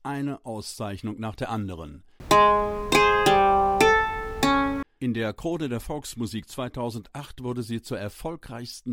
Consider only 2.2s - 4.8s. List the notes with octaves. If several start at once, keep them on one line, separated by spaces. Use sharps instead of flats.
G#3
G#4 C5
G3
A4
C#4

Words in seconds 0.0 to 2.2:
eine Auszeichnung nach der anderen.